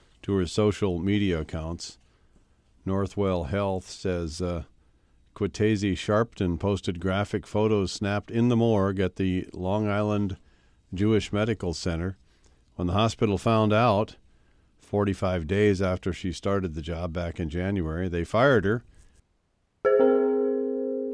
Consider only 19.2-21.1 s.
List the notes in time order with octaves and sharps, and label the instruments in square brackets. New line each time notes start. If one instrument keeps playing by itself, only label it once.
[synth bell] G#4 C5
[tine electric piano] C4 A#4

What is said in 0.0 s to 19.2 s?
to her social media accounts. Northwell Health says uh, Quitese Sharpton posted graphic photos snapped in the morgue at the Long Island Jewish Medical Center. When the hospital found out, 45 days after she started the job back in January, they fired her,